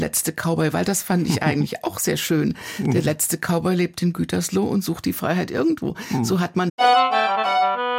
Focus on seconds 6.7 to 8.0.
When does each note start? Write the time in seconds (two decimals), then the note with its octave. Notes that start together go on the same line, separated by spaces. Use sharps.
6.80 B3 F#5
6.95 C4
7.12 A3 G5
7.28 G3
7.37 A3
7.44 G3 F#5
7.61 G3
7.76 B3